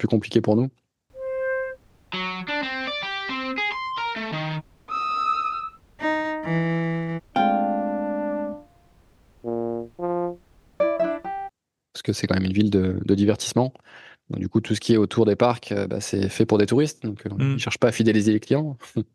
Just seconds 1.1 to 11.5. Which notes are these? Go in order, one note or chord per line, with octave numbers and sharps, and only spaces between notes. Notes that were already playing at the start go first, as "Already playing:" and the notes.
C5
F#3
D4
C4
D5
G4
C4
G#4
C6
A#4
A3
D#3
D#6 E6
D#4
E3
G#3 A3 C4 D4 F4 G5
A#2
F3
E4 D5
D4 E4 E5
G4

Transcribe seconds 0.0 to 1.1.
plus compliqué pour nous